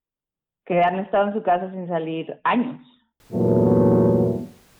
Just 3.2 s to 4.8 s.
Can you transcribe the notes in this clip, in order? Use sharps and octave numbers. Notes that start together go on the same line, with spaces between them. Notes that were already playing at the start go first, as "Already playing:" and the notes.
E2 G2 A#2 F#3 A3 B3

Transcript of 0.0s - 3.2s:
que han estado en su casa sin salir años.